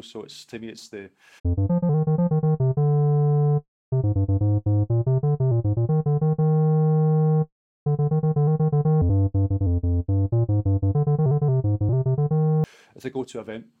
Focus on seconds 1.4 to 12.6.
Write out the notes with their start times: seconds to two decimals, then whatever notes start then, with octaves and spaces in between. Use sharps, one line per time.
1.45 F2
1.57 G2
1.69 F3
1.82 F3
1.89 D3
1.94 D#3
2.07 D#3
2.18 F3
2.31 D#3
2.43 D#3
2.60 C3
2.77 D3
3.92 C3
4.03 G#2
4.15 G2
4.28 G2
4.41 G#2
4.66 G#2
4.90 A#2
5.06 C3
5.23 D3
5.40 C3
5.51 A#2
5.64 G#2
5.77 A#2
5.89 D#3
6.06 D3
6.21 D#3
6.38 D#3
7.86 D3
7.99 D3
8.11 D#3
8.23 D#3
8.36 D3
8.47 D#3
8.59 D#3
8.72 D3
8.85 D#3
9.02 F2
9.09 G2
9.34 G2
9.50 G2
9.60 G2
9.66 F2
9.83 F2
10.08 G2
10.32 A#2
10.49 G#2
10.65 G2
10.82 G2
10.95 D3
11.07 D3
11.18 D#3
11.26 C3
11.31 D3
11.41 D3
11.48 C3
11.64 G#2
11.81 G#2
11.89 A#2
11.93 C3
12.06 C3
12.18 D3
12.31 D#3